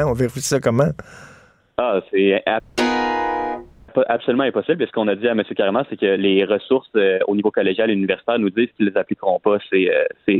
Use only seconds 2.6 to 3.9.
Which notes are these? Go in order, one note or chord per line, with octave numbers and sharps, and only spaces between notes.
B3 D#4 F4 G#4 A#4 B4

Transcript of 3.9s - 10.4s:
absolument impossible. Et ce qu'on a dit à M. Carman, c'est que les ressources euh, au niveau collégial et universitaire nous disent qu'ils ne les appliqueront pas. C'est euh,